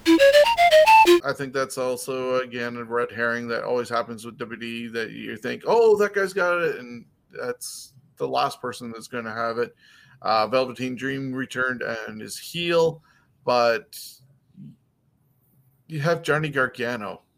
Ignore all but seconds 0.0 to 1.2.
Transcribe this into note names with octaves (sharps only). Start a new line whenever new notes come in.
E4
C#5
D5
A#5
F5
D#5
A5
F4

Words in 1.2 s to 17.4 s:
I think that's also again a red herring that always happens with WWE. That you think, oh, that guy's got it, and that's the last person that's going to have it. Uh, Velveteen Dream returned and is heel, but you have Johnny Gargano